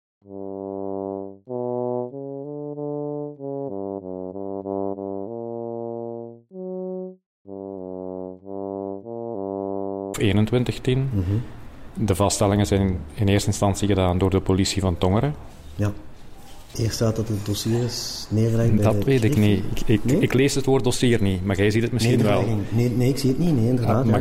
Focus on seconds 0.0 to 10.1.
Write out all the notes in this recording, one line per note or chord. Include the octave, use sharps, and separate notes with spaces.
G2
B2
C#3
D3
D3
C#3
G2
F#2
G2
G2
G2
A#2
F#3
G2
F#2
G2
A#2
G2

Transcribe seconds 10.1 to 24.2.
2110. mhm. De vaststellingen zijn in eerste instantie gedaan door de politie van Tongeren. Ja. Hier staat dat het dossier is neergelegd bij Dat de weet ik niet. Ik, ik, Nee? ik lees het woord dossier niet, maar jij ziet het misschien wel. Nee, nee, ik zie het niet. Nee, inderdaad. Ja, maar